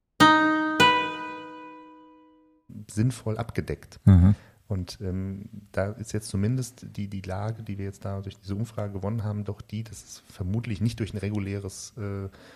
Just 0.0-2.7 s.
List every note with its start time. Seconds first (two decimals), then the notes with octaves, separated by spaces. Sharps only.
0.20 D#4
0.80 B4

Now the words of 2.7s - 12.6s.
sinnvoll abgedeckt? Mhm. Und ähm, da ist jetzt zumindest die, die Lage, die wir jetzt da durch diese Umfrage gewonnen haben, doch die, dass es vermutlich nicht durch ein reguläres, äh,